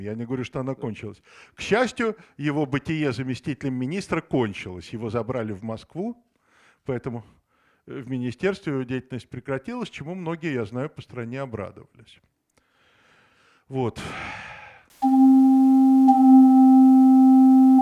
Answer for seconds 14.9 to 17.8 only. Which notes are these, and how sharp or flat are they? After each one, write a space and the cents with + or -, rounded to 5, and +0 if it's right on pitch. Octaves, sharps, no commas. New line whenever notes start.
C4 +20
C4 +0